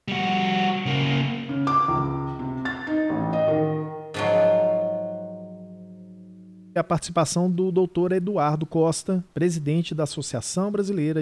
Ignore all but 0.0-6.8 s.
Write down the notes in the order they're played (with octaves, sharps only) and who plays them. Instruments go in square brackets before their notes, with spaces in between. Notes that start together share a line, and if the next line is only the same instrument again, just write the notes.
[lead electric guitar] G3 F#4
C#3 A#3
[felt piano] C#3
D6
C#2
C3
A6
D#4
A1
D#5
D#3
[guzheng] G#2 F3 F#3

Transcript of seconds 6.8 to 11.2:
a participação do Dr. Eduardo Costa, presidente da Associação Brasileira